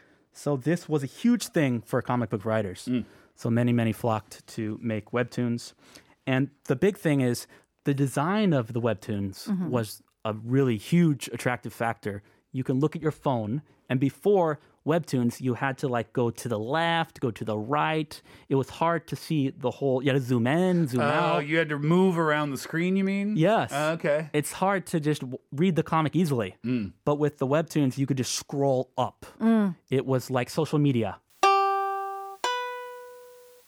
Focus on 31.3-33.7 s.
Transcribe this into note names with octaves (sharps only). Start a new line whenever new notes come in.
G4
B4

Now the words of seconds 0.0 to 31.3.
So this was a huge thing for comic book writers. Mm. So many, many flocked to make webtoons. And the big thing is the design of the webtoons mm-hmm. was a really huge attractive factor. You can look at your phone, and before webtoons, you had to like go to the left, go to the right. It was hard to see the whole. You had to zoom in, zoom Oh, out. Oh, you had to move around the screen. You mean? Yes. Uh, okay. It's hard to just w- read the comic easily. But with the webtoons, you could just scroll up. It was like social media.